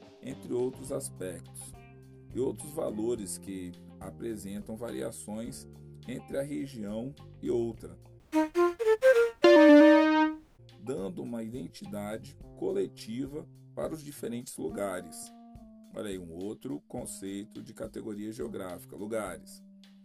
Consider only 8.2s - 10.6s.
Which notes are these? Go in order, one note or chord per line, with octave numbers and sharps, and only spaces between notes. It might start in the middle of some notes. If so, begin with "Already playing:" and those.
D#4
F4
A#4
A4
C5
A#4
F4 D5
D#4
D4
D#4